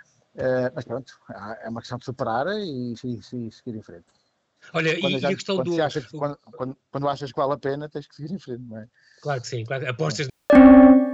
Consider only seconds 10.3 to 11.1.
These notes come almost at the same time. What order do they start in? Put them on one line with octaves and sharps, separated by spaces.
D5 C#4 C4